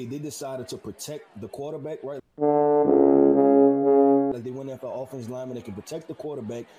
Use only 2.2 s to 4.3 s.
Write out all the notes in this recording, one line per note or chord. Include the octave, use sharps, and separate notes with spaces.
D3
C#2
C#3
C#3